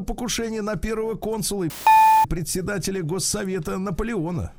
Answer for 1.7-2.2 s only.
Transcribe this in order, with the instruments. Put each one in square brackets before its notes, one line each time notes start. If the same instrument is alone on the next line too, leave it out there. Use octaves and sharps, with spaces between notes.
[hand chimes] A5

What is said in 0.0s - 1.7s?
покушение на первого консула и